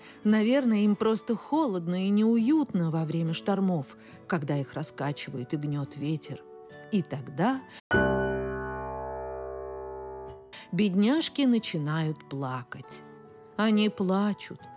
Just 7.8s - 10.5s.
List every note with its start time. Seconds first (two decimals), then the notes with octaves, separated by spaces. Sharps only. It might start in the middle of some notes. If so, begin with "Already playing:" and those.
7.91 C2 F#6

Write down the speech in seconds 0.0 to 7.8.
Наверное, им просто холодно и неуютно во время штормов, когда их раскачивает и гнет ветер. И тогда